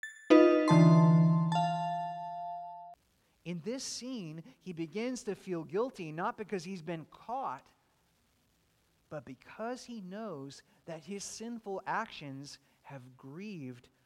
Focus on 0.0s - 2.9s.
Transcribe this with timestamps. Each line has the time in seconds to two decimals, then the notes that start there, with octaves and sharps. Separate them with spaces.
0.03 A6
0.30 D#4 F4 B4 D#5
0.68 D3 E3 A5 C6
1.52 F5 A5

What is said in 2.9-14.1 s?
In this scene, he begins to feel guilty not because he's been caught, but because he knows that his sinful actions have grieved